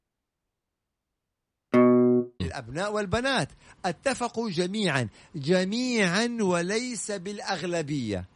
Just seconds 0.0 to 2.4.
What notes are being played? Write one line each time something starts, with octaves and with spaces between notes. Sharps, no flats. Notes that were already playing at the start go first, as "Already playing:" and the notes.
B2